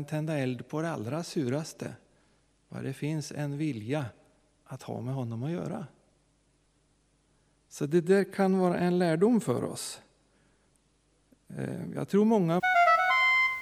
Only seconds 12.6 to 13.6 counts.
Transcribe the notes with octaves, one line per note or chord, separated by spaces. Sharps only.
F#5
F5
E5
F#5
C6